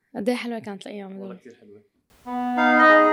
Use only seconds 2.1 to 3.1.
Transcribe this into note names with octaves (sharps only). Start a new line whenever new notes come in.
B3
D#4 F5
D#5
G#4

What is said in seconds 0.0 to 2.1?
قد إيه حلوة كانت الأيام والله كثير حلوة.